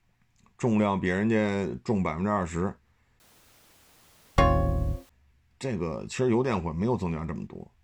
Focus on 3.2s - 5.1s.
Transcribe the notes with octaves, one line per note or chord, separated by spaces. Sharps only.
D#1 A1 D#2 C4 F4 C#5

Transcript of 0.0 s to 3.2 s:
重量比人家重百分之二十，